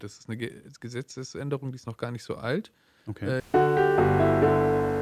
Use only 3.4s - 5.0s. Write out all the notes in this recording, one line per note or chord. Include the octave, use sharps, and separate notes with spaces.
D3 F#4
G4
G1 F#4
E4
D3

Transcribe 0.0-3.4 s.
Das ist eine Gesetzesänderung, die ist noch gar nicht so alt. Okay.